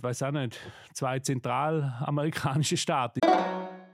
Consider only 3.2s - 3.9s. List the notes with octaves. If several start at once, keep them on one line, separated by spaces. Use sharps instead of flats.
E4
F#4
F3
F#3